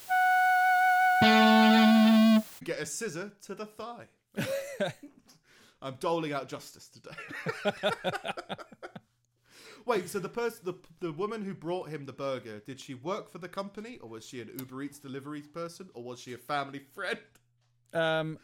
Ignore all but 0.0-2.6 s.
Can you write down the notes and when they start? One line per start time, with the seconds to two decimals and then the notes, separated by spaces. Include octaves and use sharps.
0.10 F#5
1.22 A3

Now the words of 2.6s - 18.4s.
get a scissor to the thigh. I'm doling out justice today. Wait, so the person, the the woman who brought him the burger, did she work for the company, or was she an Uber Eats delivery person, or was she a family friend? um,